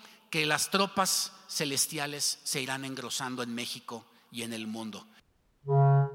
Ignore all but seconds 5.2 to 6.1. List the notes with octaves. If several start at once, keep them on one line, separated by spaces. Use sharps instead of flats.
C#3